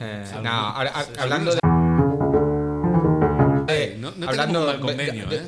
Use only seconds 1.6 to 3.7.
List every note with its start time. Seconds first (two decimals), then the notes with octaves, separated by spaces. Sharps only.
1.63 E2 E3
1.98 C#3
2.10 D3
2.20 C#2 C#3
2.33 D2 D3
2.84 F3
2.94 E3
3.04 D#2 D#3
3.21 D2 D3
3.39 C#2 C#3